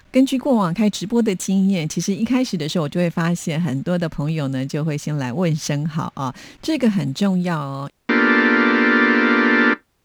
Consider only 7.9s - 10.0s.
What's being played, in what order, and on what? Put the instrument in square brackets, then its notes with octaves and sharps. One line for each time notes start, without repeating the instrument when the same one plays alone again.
[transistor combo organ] A#3 B3 D4 F4 G4 A4